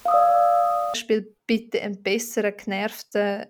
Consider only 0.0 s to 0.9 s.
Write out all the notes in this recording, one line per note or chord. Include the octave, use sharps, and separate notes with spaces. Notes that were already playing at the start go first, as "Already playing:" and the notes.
D5 F5 D#6 E6